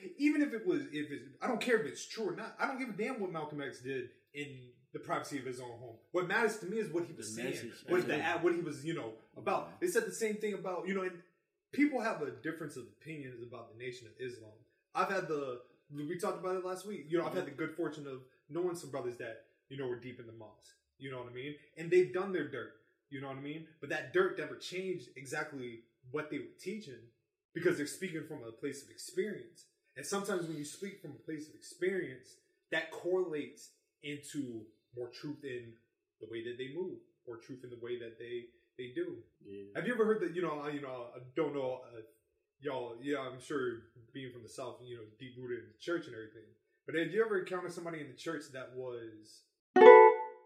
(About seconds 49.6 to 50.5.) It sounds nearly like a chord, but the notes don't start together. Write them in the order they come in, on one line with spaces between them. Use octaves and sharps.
F#4 A4 B4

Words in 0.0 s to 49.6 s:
even if it was, if it's, I don't care if it's true or not. I don't give a damn what Malcolm X did in the privacy of his own home. What matters to me is what he was The saying, message. what the ad, what he was, you know, about. Mm-hmm. They said the same thing about you know, and people have a difference of opinions about the Nation of Islam. I've had the we talked about it last week. You know, I've had the good fortune of knowing some brothers that you know were deep in the mosque. You know what I mean? And they've done their dirt. You know what I mean? But that dirt never changed exactly what they were teaching because they're speaking from a place of experience. And sometimes when you speak from a place of experience, that correlates into more truth in the way that they move, more truth in the way that they they do. Yeah. Have you ever heard that? You know, I- you know, I don't know, uh, y'all. Yeah, I'm sure being from the south, you know, deep rooted in the church and everything. But have you ever encountered somebody in the church that was